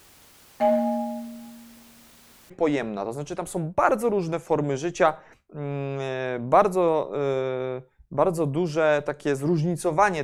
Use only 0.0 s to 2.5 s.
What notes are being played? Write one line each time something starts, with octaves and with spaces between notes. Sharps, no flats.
A#3 D#5 G#5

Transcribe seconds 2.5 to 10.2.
pojemna. To znaczy, tam są bardzo różne formy życia, mm, bardzo, e, bardzo duże takie zróżnicowanie